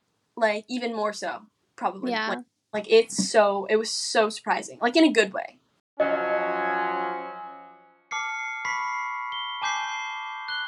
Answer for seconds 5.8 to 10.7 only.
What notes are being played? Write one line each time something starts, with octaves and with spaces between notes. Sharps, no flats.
F3 F#3 C#4 D#5
A5 D6 F6 C7 C#7
B5 C#6 B6 C7
G7
G#5 A5 D6 G6 B6 C7
F#6 G7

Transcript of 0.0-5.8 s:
like even more so, probably. Yeah. Like, like it's so, it was so surprising, like in a good way.